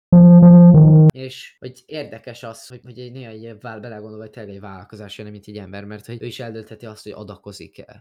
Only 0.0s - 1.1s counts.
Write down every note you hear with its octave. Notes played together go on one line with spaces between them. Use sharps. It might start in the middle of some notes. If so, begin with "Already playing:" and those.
F3
F3
D#3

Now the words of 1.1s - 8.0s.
És hogy érdekes az, hogy, hogy egy néha egy vál belegondolva, hogy tényleg egy vállalkozás jön, mint egy ember, mert hogy ő is eldöntheti azt, hogy adakozik el.